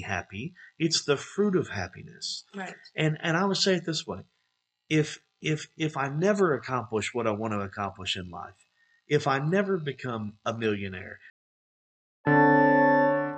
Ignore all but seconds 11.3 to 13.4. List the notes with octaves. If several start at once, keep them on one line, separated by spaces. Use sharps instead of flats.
D3 C4 C#5 A5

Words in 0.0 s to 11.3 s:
happy. It's the fruit of happiness. Right. And and I would say it this way. If if if I never accomplish what I want to accomplish in life, if I never become a millionaire,